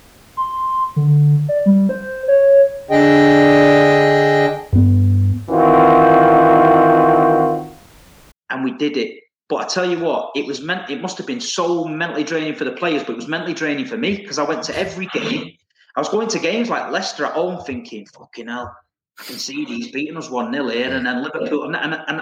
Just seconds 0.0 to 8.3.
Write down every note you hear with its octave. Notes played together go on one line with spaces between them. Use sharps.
C6
D3
D5
G3
C5
C#5
D3 D4 G#4 D#5 G5
G2 B3
D#3 E3 C4 F4 F#4